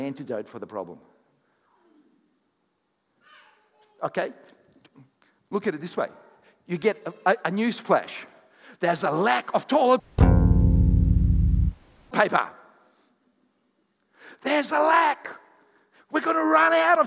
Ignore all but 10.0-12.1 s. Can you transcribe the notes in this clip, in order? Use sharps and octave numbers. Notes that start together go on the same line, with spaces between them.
D1 G#1 F2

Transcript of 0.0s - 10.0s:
antidote for the problem. Okay? Look at it this way you get a, a, a news flash. There's a lack of toilet